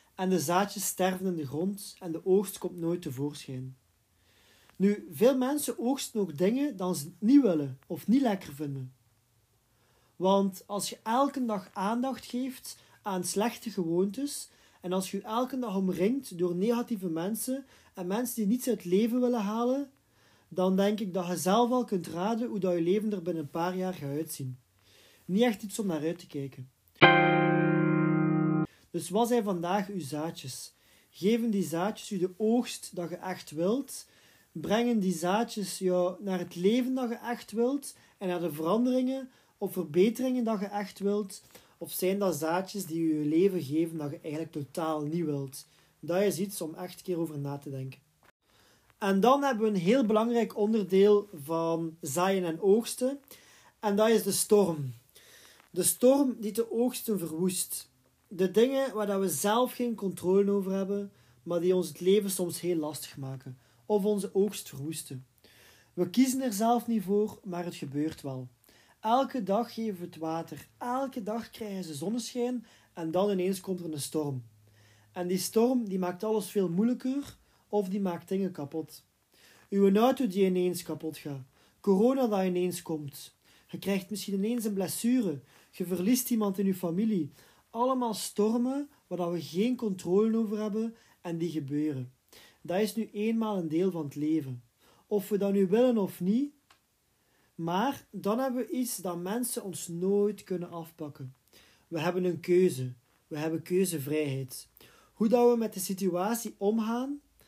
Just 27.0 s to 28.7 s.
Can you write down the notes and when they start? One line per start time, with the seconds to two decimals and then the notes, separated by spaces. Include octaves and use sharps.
27.02 D#3 F#3 F4 C5 G5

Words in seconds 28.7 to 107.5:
Dus wat zijn vandaag uw zaadjes? Geven die zaadjes u de oogst dat je echt wilt? Brengen die zaadjes jou naar het leven dat je echt wilt en naar de veranderingen of verbeteringen dat je echt wilt? Of zijn dat zaadjes die je leven geven dat je eigenlijk totaal niet wilt? Dat is iets om echt een keer over na te denken. En dan hebben we een heel belangrijk onderdeel van zaaien en oogsten. En dat is de storm. De storm die de oogsten verwoest. De dingen waar we zelf geen controle over hebben, maar die ons het leven soms heel lastig maken. Of onze oogst verwoesten. We kiezen er zelf niet voor, maar het gebeurt wel. Elke dag geven we het water. Elke dag krijgen ze zonneschijn en dan ineens komt er een storm. En die storm die maakt alles veel moeilijker of die maakt dingen kapot. Uw auto die ineens kapot gaat. Corona dat ineens komt. Je krijgt misschien ineens een blessure. Je verliest iemand in uw familie. Allemaal stormen waar we geen controle over hebben en die gebeuren. Dat is nu eenmaal een deel van het leven. Of we dat nu willen of niet. Maar dan hebben we iets dat mensen ons nooit kunnen afpakken. We hebben een keuze. We hebben keuzevrijheid. Hoe dat we met de situatie omgaan,